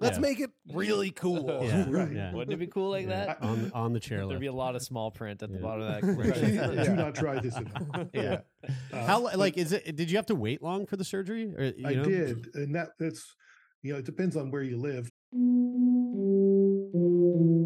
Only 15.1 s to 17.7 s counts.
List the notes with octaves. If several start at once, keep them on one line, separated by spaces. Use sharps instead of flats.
B3
B3
G3
F3
E3